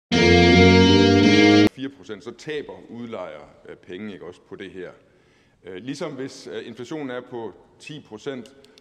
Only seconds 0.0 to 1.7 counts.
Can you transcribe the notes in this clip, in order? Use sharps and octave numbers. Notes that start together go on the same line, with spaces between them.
F2 A#3
F#2
G2
G#2 A#3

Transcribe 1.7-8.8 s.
4%, så taber udlejer øh, penge ikke også på det her. Øh, ligesom hvis øh, inflationen er på 10%,